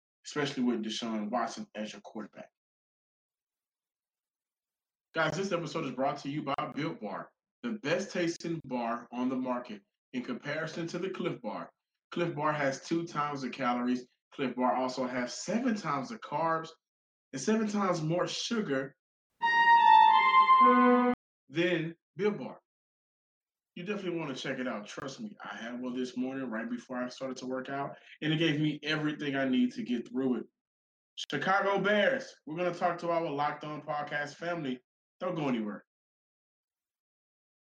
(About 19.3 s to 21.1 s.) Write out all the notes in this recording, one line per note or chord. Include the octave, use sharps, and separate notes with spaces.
A#5
A5
C6
B3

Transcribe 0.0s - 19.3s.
especially with Deshaun Watson as your quarterback. Guys, this episode is brought to you by Built Bar, the best tasting bar on the market. In comparison to the Clif Bar, Clif Bar has two times the calories. Clif Bar also has seven times the carbs and seven times more sugar